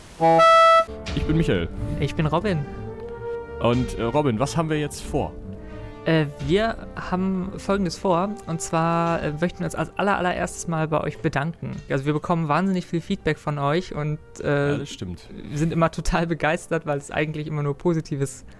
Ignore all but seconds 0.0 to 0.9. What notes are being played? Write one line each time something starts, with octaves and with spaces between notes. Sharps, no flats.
E3
E5